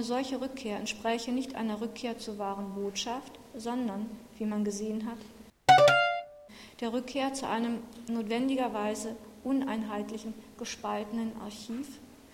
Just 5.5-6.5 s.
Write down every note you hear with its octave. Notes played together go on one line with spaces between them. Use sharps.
F#5
D5
F5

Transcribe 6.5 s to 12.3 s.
der Rückkehr zu einem notwendigerweise uneinheitlichen, gespaltenen Archiv,